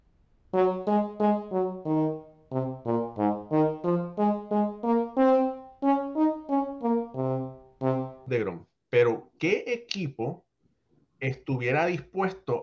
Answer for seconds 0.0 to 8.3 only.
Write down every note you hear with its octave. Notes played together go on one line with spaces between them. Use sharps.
F#3
G#3
G#3
F#3
D#3
C3
A#2
G#2
D#3
F3
G#3
G#3
A#3
C4
C#4
D#4
C#4
A#3
C3
C3